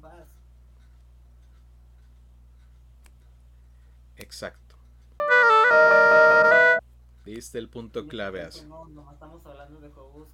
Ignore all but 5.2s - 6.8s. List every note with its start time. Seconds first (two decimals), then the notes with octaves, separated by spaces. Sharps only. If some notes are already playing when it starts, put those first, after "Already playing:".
Already playing: D5
5.30 B4
5.43 A#4
5.50 A4
5.64 B4
5.71 A#4 D#5
5.87 D#5
5.91 D5
6.11 D#5
6.31 D#5
6.43 A#4
6.51 B4 E5